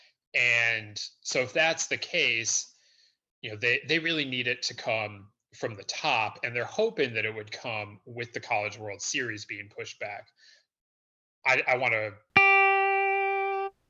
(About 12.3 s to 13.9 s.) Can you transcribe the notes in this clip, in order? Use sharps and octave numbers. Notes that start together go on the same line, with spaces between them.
G4